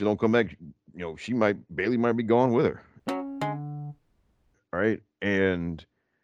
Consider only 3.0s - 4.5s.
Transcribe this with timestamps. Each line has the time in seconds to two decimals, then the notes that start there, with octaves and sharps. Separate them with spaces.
3.08 F#3 C#4
3.41 D3 G#3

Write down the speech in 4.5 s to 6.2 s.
right? And